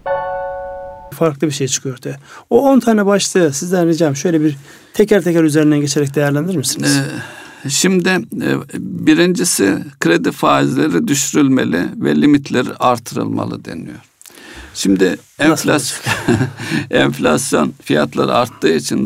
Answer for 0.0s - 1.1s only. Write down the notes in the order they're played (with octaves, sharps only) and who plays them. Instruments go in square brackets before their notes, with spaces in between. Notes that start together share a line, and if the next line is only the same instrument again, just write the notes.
[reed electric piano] C#5 F#5 A5